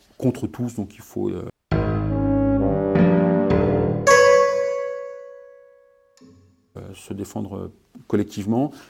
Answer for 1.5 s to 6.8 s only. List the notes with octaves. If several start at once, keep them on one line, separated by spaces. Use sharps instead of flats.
G#1
C#4
G2
F3 A#3
D#1
B4 C#5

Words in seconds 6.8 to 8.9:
se défendre collectivement,